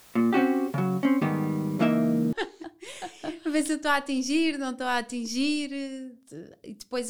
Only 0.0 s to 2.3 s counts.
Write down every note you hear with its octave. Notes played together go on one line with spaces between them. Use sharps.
A#2
C4 C#4 F#4 G4
C#3 F#3
C4 C#4
G#2 D#3 G3 B3
C#2 E3 A#3 D#4 E5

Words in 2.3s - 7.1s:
ver se eu estou a atingir, não estou a atingir. E depois